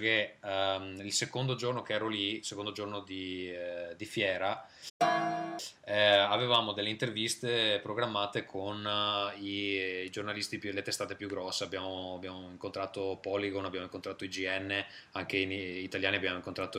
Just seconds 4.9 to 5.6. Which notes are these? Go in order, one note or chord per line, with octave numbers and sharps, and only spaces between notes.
A2 E3 G3 F5 G5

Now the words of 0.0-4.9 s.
che um, il secondo giorno che ero lì secondo giorno di, eh, di fiera